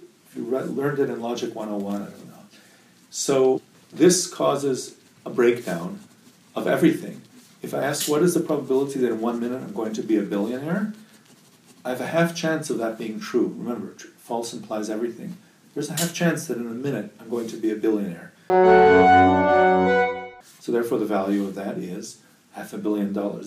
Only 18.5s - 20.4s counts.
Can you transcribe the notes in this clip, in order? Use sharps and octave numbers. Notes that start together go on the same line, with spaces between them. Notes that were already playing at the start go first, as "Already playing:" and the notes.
Already playing: F#3
A3 F#5
F#2
F#2
D4
F#3 F#5
F#2
B4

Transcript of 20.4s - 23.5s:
So therefore, the value of that is half a billion dollars.